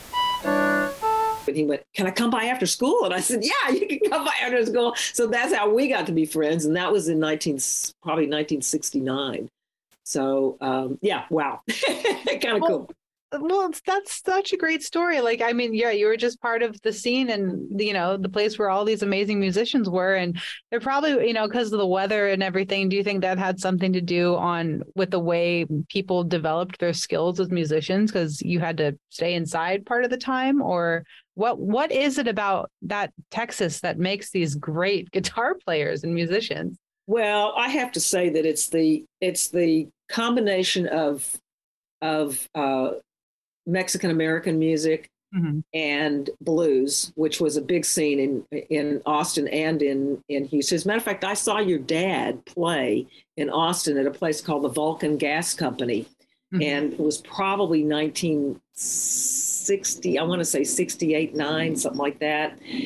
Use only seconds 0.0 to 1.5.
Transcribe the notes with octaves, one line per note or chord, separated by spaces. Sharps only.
B5
E3 G3 D4 C#5
A4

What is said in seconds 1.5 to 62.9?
And he went, Can I come by after school? And I said, Yeah, you can come by after school. So that's how we got to be friends. And that was in 19, probably 1969. So, um, yeah, wow. kind of Well, cool. Well, that's such a great story. Like, I mean, yeah, you were just part of the scene and, you know, the place where all these amazing musicians were. And they're probably, you know, because of the weather and everything. Do you think that had something to do on with the way people developed their skills as musicians? Because you had to stay inside part of the time? Or what, what is it about that Texas that makes these great guitar players and musicians? Well, I have to say that it's the it's the combination of of uh, Mexican American music Mhm. and blues, which was a big scene in in Austin and in in Houston. As a matter of fact, I saw your dad play in Austin at a place called the Vulcan Gas Company, Mhm. and it was probably 1960. I want to say 68, nine, something like that.